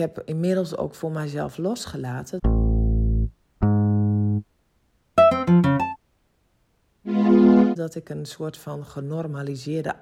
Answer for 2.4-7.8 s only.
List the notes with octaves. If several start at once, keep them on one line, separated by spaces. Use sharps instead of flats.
A1
G#2
E5
C4
F3
C#3
A5
G#3 B3 F4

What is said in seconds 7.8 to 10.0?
dat ik een soort van genormaliseerde